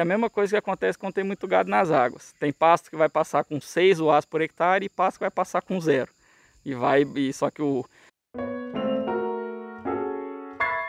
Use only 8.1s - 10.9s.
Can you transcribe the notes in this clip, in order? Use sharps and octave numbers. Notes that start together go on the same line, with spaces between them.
B3 C#5
G#1 A3 C4 F7
A3 F#4 A#4
C#4 F#4 G#4 A4
E5 B5 C#6 G#6 A6 C7